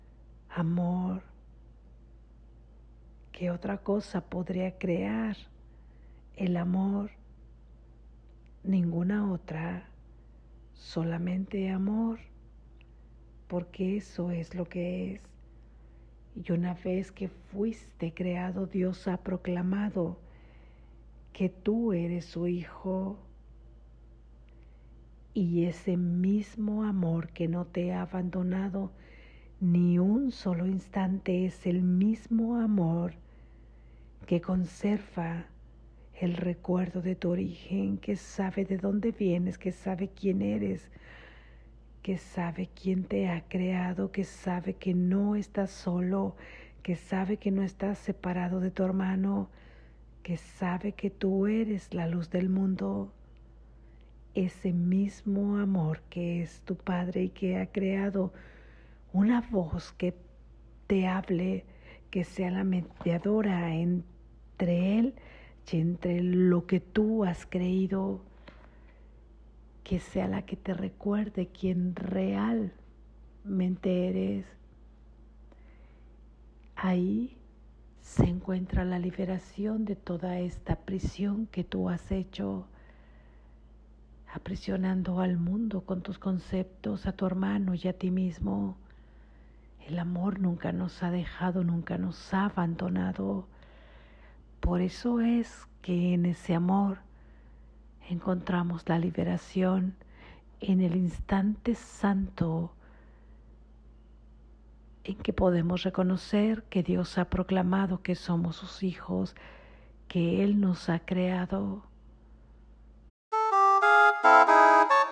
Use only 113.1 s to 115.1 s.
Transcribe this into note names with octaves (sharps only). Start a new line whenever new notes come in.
A4
G4
G#4 F5
C4 E4 A4 F5
D#4 E4 G#4
C#5 A5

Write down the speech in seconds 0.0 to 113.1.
amor ¿Qué otra cosa podría crear el amor? Ninguna otra, solamente amor, porque eso es lo que es. Y una vez que fuiste creado, Dios ha proclamado que tú eres su hijo. Y ese mismo amor que no te ha abandonado ni un solo instante es el mismo amor que conserva el recuerdo de tu origen, que sabe de dónde vienes, que sabe quién eres, que sabe quién te ha creado, que sabe que no estás solo, que sabe que no estás separado de tu hermano, que sabe que tú eres la luz del mundo. Ese mismo amor que es tu Padre y que ha creado una voz que te hable, que sea la mediadora entre Él y entre lo que tú has creído, que sea la que te recuerde quién realmente eres. Ahí se encuentra la liberación de toda esta prisión que tú has hecho. aprisionando al mundo con tus conceptos, a tu hermano y a ti mismo. El amor nunca nos ha dejado, nunca nos ha abandonado. Por eso es que en ese amor encontramos la liberación en el instante santo en que podemos reconocer que Dios ha proclamado que somos sus hijos, que Él nos ha creado.